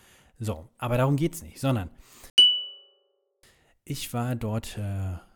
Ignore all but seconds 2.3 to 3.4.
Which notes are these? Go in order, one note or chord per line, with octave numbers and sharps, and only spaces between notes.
F#7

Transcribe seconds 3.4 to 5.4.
ich war dort, äh,